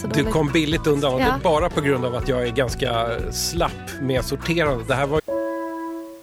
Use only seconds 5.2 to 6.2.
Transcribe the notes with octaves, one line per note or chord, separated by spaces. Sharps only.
E4 C#5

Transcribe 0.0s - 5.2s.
så Du dåligt. kom billigt undan Ja. bara på grund av att jag är ganska slapp med sorterandet. Det här var